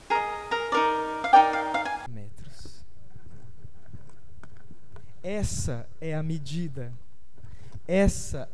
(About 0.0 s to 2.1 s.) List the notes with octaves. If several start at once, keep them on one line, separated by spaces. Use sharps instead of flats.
G#4 A#4 D#5 A#5
A#4 A#5
D#4 A#4 D5
F5
D#4 G4 A#4 D5 G5
F5
F5
G#5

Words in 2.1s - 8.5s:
metros. Essa é a medida, essa